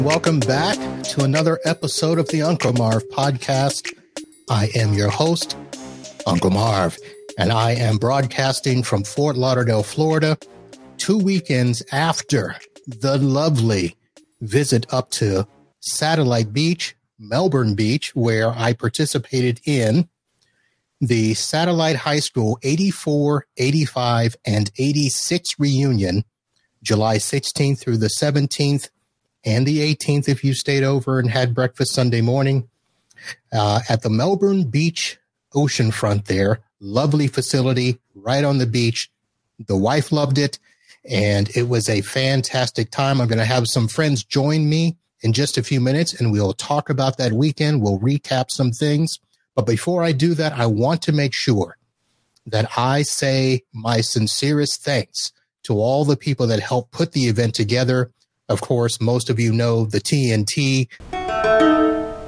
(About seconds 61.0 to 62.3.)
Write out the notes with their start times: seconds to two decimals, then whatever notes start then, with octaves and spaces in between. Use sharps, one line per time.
61.13 F#4
61.28 A3
61.44 A3
61.60 D#4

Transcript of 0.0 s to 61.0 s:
welcome back to another episode of the Uncle Marv podcast. I am your host, Uncle Marv, and I am broadcasting from Fort Lauderdale, Florida, two weekends after the lovely visit up to Satellite Beach, Melbourne Beach, where I participated in the Satellite High School 84, 85, and 86 reunion, July 16th through the 17th and the 18th if you stayed over and had breakfast Sunday morning uh, at the Melbourne Beach oceanfront there. Lovely facility right on the beach. The wife loved it and it was a fantastic time. I'm going to have some friends join me in just a few minutes and we'll talk about that weekend. We'll recap some things. But before I do that, I want to make sure that I say my sincerest thanks to all the people that helped put the event together of course, most of you know the TNT